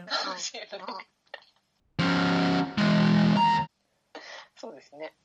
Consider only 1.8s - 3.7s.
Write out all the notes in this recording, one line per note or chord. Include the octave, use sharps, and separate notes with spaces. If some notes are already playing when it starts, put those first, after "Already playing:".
F3 C#4
E3 G#3
D#2 A#5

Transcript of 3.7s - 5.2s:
そうですね。